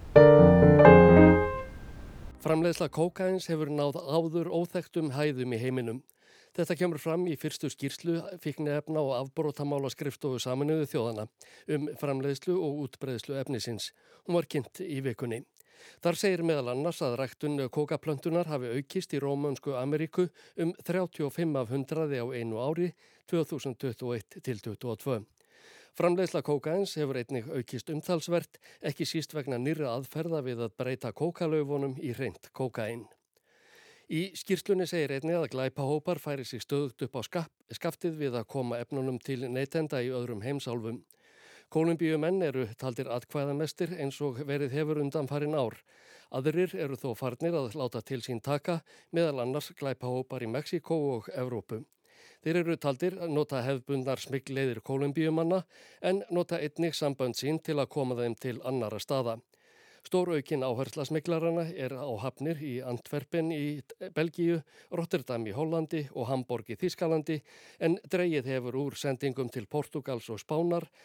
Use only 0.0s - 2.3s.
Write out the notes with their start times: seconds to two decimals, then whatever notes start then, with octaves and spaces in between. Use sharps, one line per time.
0.16 D3 A#4 D5
0.39 F2
0.62 D3
0.79 D5
0.85 F2 G#4 C5
1.08 F2
1.17 D#4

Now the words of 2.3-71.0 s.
Framleiðsla kókains hefur náð áður óþektum hæðum í heiminum. Þetta kemur fram í fyrstu skýrslu fikni efna og afbrótamála skrifstofu saminuðu þjóðana um framleiðslu og útbreiðslu efnisins. Hún var kynnt í vikunni. Þar segir meðal annars að ræktun kókaplöntunar hafi aukist í Rómönsku Ameríku um 35 af 100 á einu ári 2021 til 2022. Framleiðsla kókains hefur einnig aukist umtalsvert, ekki síst vegna nýra aðferða við að breyta kókalaufunum í reynd kókain. Í skýrslunni segir einnig að glæpahópar færi sig stöðugt upp á skaftið við að koma efnunum til neytenda í öðrum heimsálfum. Kolumbíumenn eru taldir atkvæðamestir eins og verið hefur undan farin ár. Aðrir eru þó farnir að láta til sín taka meðal annars glæpahópar í Mexiko og Evrópu. Þeir eru taldir nota hefðbundar smiggleiðir kolumbíumanna en nota einnig sambönd sín til að koma þeim til annara staða. Stór aukin áhersla smigglarana er á hafnir í Antwerpen í Belgíu, Rotterdam í Hollandi og Hamburg í Þískalandi en dreyið hefur úr sendingum til Portugals og Spánar